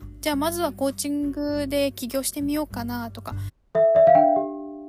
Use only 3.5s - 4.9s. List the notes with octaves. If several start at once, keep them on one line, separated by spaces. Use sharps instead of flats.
A4 E5
D5 E5
F5
D4 G5
G4